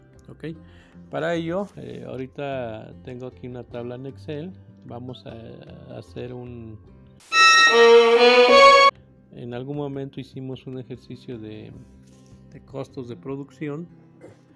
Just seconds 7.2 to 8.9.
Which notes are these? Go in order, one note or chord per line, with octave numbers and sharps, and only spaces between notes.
E6 A#6
A#3
B3
C#5 C#6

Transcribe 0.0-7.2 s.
¿ok? Para ello, eh, ahorita tengo aquí una tabla en Excel vamos a hacer un